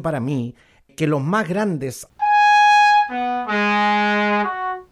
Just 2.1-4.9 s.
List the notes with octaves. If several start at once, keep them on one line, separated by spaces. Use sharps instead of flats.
G#5
B3
G#3
F#4